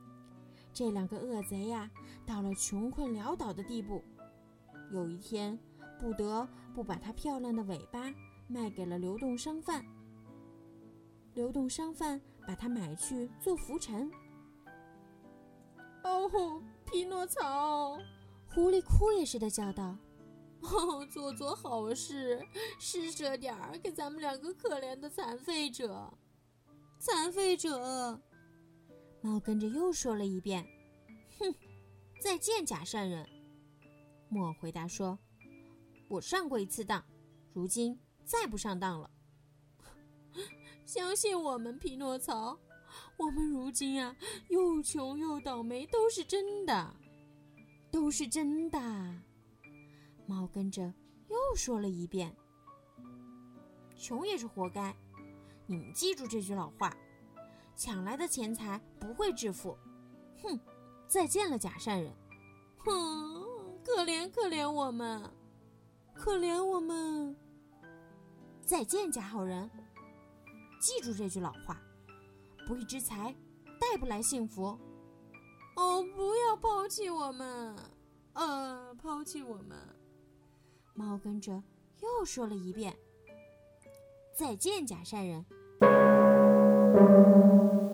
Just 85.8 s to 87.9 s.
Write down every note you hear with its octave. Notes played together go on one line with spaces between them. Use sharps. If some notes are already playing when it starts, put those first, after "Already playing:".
G#3 B4 C#5
G3 G#3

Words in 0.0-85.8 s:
这两个恶贼呀，到了穷困潦倒的地步，有一天不得不把它漂亮的尾巴卖给了流动商贩。流动商贩把它买去做浮尘。哦。匹诺曹，狐狸哭也似的叫道：“哦，做做好事，施舍点儿给咱们两个可怜的残废者。”残废者，猫跟着又说了一遍：“哼，再见，假善人。”木偶回答说：“我上过一次当，如今再不上当了。相信我们，匹诺曹。”我们如今啊，又穷又倒霉，都是真的，都是真的。猫跟着又说了一遍：“穷也是活该。”你们记住这句老话：抢来的钱财不会致富。哼，再见了，假善人。哼，可怜可怜我们，可怜我们。再见，假好人。记住这句老话。不义之财，带不来幸福。哦，不要抛弃我们！呃，抛弃我们！猫跟着又说了一遍：“再见，假善人！